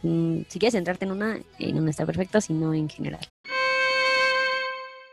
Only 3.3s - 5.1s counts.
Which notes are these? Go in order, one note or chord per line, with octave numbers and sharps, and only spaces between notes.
C5 C#7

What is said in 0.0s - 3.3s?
mm, si quieres centrarte en una, en una está perfecta, sino en general.